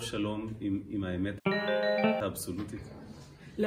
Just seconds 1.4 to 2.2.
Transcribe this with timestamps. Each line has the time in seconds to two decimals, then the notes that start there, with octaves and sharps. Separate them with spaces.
1.46 G3
1.51 G#3 D#5
1.68 C5
1.83 D#5
1.98 G5
2.04 A3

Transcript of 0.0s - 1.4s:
שלום עם, עם האמת